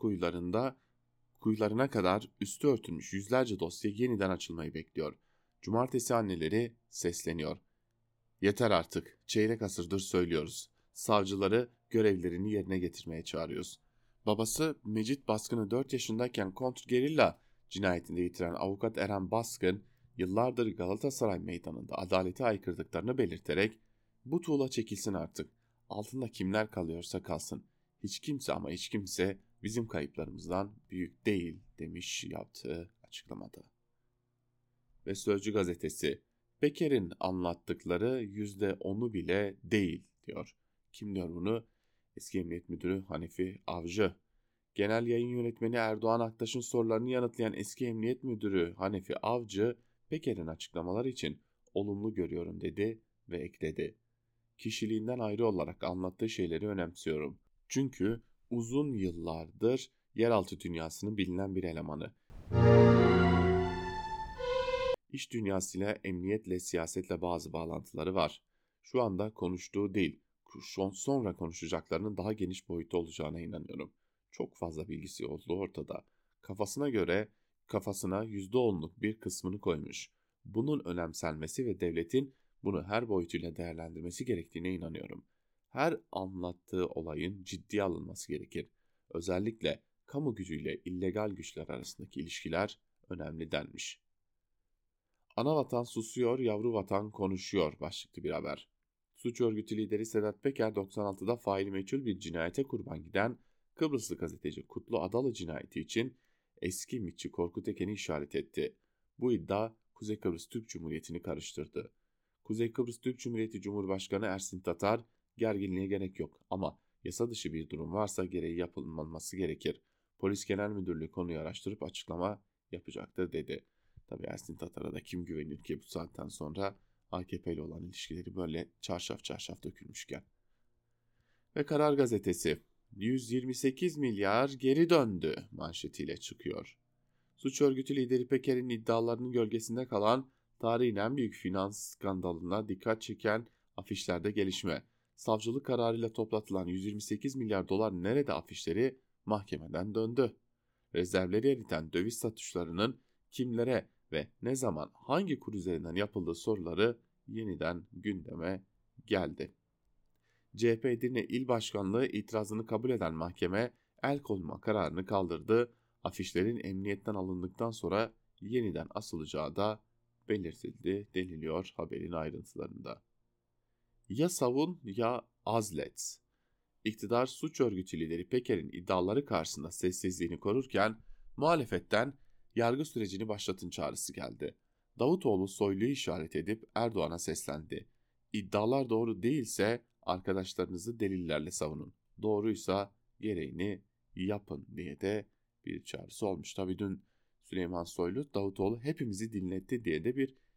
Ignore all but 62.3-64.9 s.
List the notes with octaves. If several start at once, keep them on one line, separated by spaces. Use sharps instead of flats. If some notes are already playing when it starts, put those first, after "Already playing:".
F2 A#2 G#4 A#4 D5 A#5
F2 F#4 F5 B5 B6
A5
B4 C5